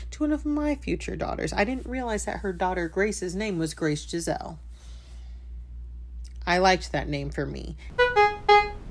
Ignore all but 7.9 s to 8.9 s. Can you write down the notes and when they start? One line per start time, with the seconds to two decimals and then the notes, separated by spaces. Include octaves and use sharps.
7.99 B4
8.16 G#4
8.49 G#4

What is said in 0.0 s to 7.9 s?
to one of my future daughters. I didn't realize that her daughter Grace's name was Grace Giselle. I liked that name for me.